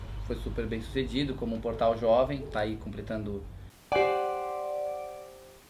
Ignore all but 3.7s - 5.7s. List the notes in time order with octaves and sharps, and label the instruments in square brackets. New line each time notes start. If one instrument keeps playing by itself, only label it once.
[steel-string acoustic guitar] G4 G#5 [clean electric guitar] C5 F#5 [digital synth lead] D5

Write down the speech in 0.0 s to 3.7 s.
foi super bem sucedido como um portal jovem, está aí completando,